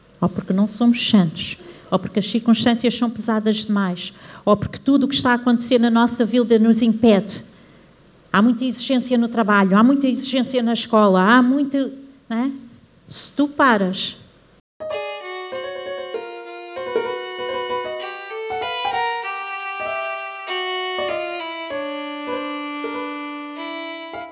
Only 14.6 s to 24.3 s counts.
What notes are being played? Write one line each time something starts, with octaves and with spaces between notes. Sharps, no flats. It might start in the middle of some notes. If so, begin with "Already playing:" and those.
D#5
G#4 D5
F#4
F#4 C5
C#5
C5
C#5
C5
F4 A#4
F4
F#4 C5
B4
A#4
B4
B4
C5
B4
B4
D#5
G4
A4
F#5
B4 F5
G5
A#4 F#5
G4
D#5
E5
F#4
D5
F4 D#5
E4
D4 C#5
B4
C5
A#4
B4
E4
F5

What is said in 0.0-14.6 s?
ou porque não somos santos, ou porque as circunstâncias são pesadas demais, ou porque tudo o que está a acontecer na nossa vida nos impede. Há muita exigência no trabalho, há muita exigência na escola, há muita. É? Se tu paras